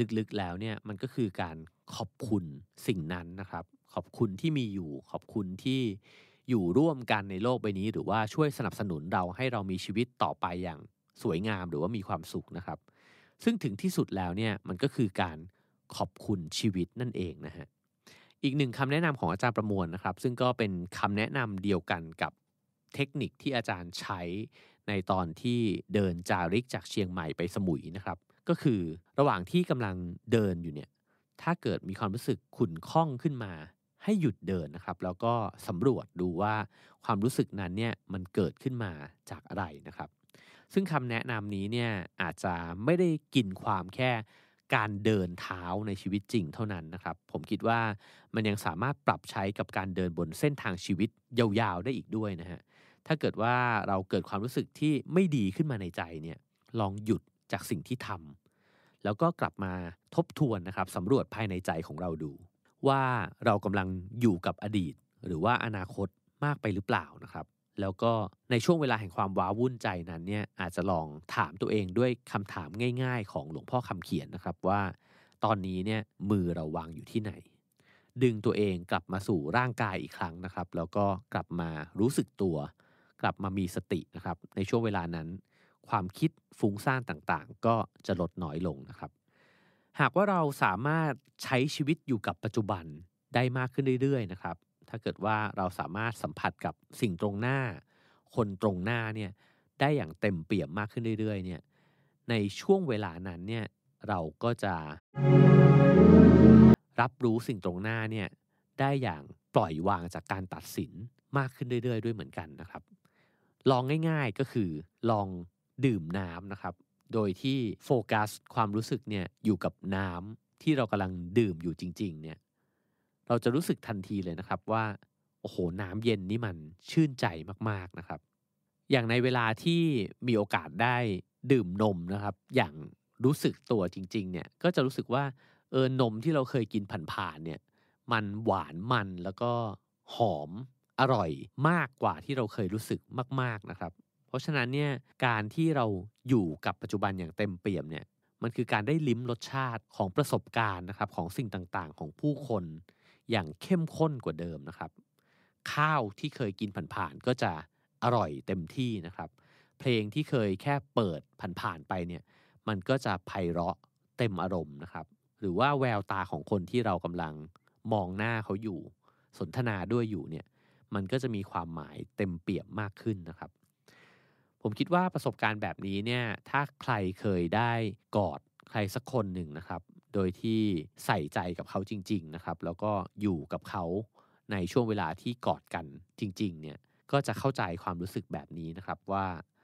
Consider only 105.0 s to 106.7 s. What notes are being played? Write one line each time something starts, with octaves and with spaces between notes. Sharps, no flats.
D#2 C#3 F#3 C#4 G#4
E2 C3 F#3 A3 D#4